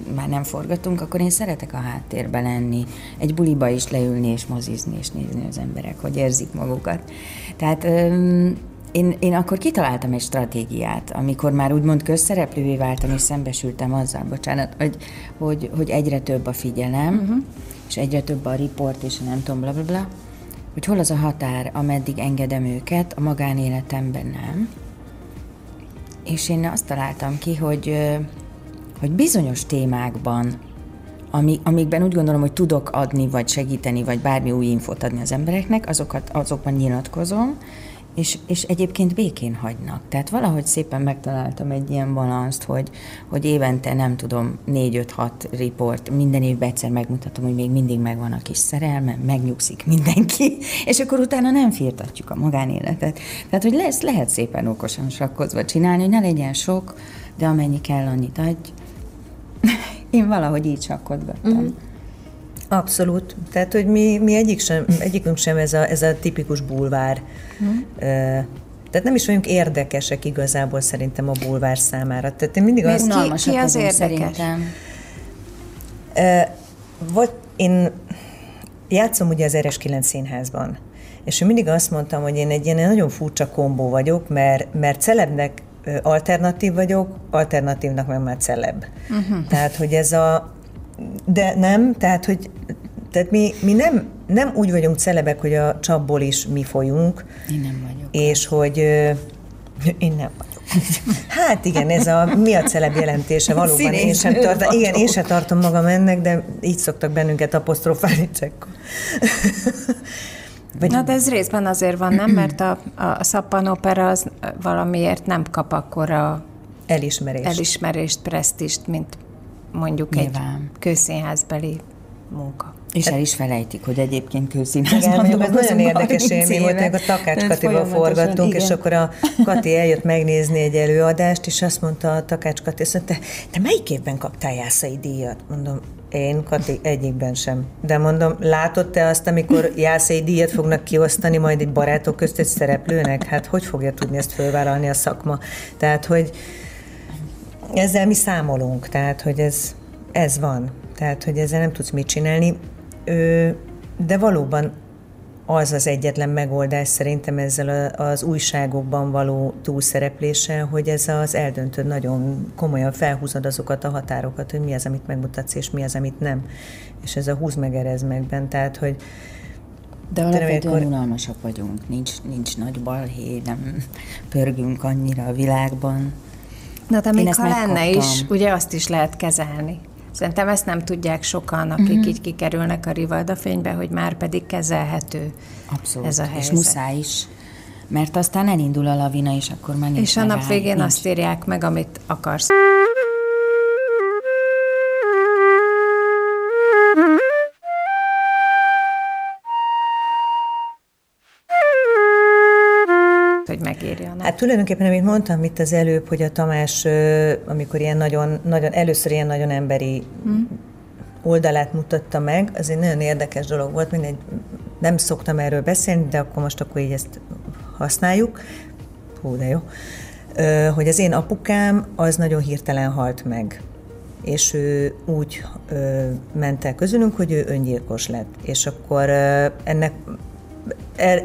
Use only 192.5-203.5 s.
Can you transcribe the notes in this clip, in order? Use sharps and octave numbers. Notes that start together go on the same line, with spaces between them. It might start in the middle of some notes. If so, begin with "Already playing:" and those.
Already playing: G4
A#4
C5
A#4
C5
A#4
G4
G#4
C5
G#4
G4
G#4
G4
G#4
A#4
G#4
D#4
F4
D#4
C5
D5
F5
G5
A#5
F5
D5
C5
A#4
G#4
F4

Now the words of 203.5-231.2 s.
hogy megírjanak. Hát tulajdonképpen, amit mondtam itt az előbb, hogy a Tamás, amikor ilyen nagyon, nagyon először ilyen nagyon emberi hmm. oldalát mutatta meg, az egy nagyon érdekes dolog volt, mindegy, nem szoktam erről beszélni, de akkor most akkor így ezt használjuk. Hú, de jó hogy az én apukám az nagyon hirtelen halt meg és ő úgy ö, ment el közülünk, hogy ő öngyilkos lett. És akkor ö, ennek e,